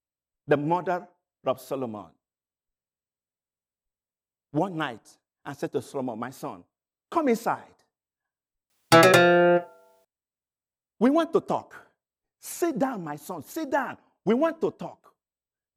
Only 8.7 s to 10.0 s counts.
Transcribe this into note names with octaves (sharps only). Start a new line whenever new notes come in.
E3
F#3
F3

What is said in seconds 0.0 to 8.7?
the mother of Solomon, one night and said to Solomon, My son, come inside.